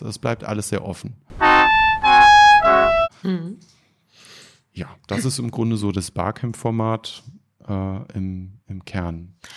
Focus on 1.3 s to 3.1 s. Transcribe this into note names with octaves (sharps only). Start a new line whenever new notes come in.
C4 D#4 F#4 A5
C4 F#4 G#5
G#3 C#4 F#4 E5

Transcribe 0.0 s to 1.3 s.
Es bleibt alles sehr offen.